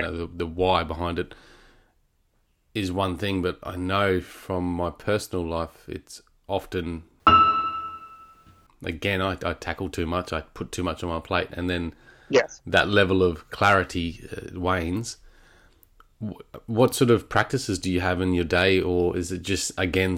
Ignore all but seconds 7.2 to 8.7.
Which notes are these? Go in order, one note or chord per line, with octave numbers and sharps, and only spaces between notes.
E6 F7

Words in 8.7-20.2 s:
again, I, I tackle too much. I put too much on my plate, and then yes, that level of clarity uh, wanes. What sort of practices do you have in your day, or is it just again